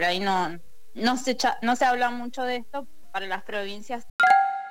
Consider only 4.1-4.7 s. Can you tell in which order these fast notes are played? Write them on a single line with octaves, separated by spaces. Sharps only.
F6 F#5 G#6 G5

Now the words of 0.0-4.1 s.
ahí no, no, se, no se habla mucho de esto, para las provincias